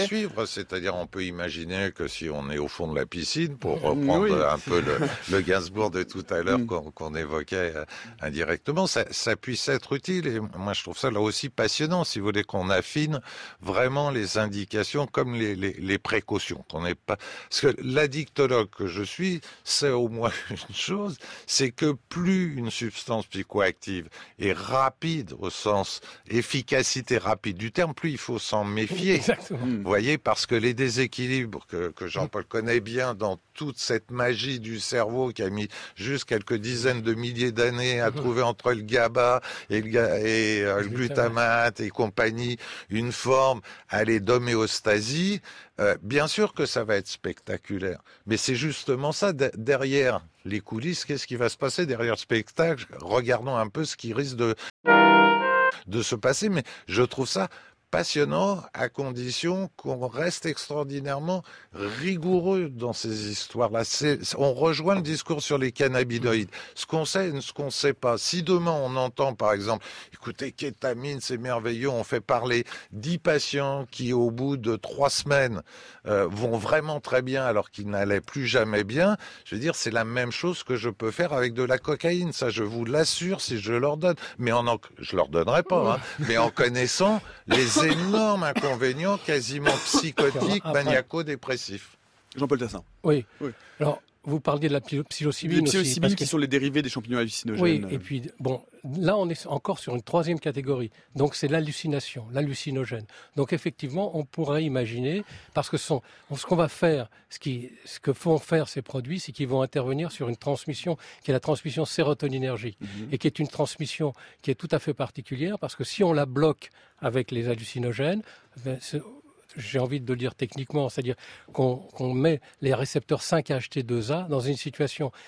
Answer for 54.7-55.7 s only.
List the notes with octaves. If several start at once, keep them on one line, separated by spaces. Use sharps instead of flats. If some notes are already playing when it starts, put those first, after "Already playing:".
E3 G3 D4 F4 A#4
C5